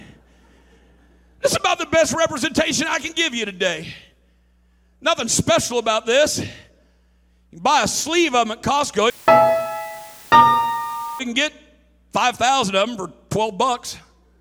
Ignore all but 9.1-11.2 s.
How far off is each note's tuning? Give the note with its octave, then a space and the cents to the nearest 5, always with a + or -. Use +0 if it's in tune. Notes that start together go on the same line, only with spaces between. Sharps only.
E5 +0 G#5 +30
A#5 -10 D6 +35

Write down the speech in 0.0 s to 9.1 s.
This is about the best representation I can give you today. Nothing special about this. You can buy a sleeve of them at Costco.